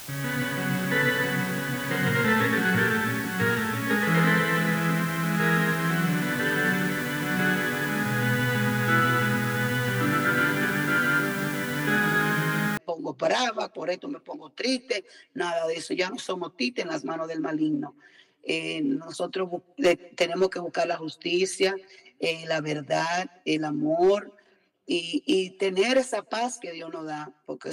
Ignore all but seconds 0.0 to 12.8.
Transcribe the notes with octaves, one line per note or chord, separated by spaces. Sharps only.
C#3
B3
C#3
F#3
C#3
B3 A4 B4
C#3
F#3
C#3
B3
C#3
F#3 A#4 C5
A#4 C5
A#2
A#4 C5
A3 A4 B4
C#4 G#4 A#4
G4 A4
F#3
F#4 G#4
A#2 G4 A4
A3
C#4
F#3
A#2 G#4 A#4
A3
C#4
G#3 G#4 A#4
A4 B4
E3
A#4 C5
C4 A4 B4
E3
G#3
E3
C4
E3
G#3
E3 G#4 A#4
C4
E3
F#3
D3
B3
D3 G4 A4
F#3
D3
B3
D3
F#3
D3 F#4 G#4
B3
D3
G#3
B2
B3
B2
G#3
B2
B3 E4 F#4
B2
G#3
B2
B3
B2
G3
D4 E4
D3
E4 F#4
B3 F4 G4
D3 F4 G4
G3
F#4 G#4
D3
B3 F4 G4
D3
G3
D3
B3
D3
G#3 F#4 G#4
D#3
C4
D#3
G#3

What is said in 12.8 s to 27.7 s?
pongo brava, por esto me pongo triste, nada de eso, ya no somos tites en las manos del maligno. Eh, nosotros tenemos que buscar la justicia, eh, la verdad, el amor y, tener esa paz que Dios nos da, porque